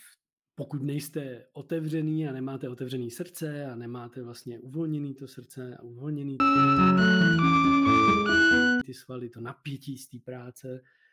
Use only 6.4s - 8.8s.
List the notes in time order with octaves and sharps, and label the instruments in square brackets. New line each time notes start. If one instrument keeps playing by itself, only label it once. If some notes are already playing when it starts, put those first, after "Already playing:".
Already playing: [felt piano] C#4 [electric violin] E6
[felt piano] C#3
F#3
[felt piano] A3 [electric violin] F#6
[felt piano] E3
[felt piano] C#4 [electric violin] D6
[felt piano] C#4
[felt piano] A2 [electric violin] D6
[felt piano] G#3
[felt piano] E4 [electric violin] F#6
[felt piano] B3